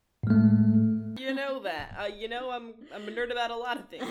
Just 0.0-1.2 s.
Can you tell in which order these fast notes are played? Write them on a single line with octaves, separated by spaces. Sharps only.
A2 G#3 A3